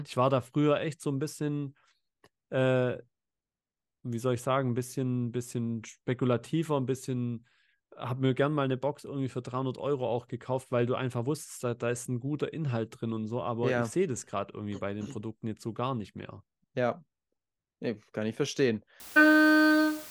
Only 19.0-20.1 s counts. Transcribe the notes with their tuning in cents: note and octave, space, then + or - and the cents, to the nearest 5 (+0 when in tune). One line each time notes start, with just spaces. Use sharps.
D#4 -20